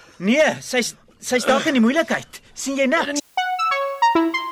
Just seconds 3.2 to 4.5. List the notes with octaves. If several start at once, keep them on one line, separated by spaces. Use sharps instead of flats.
F#5
E6
C#5
A#5
E4
C6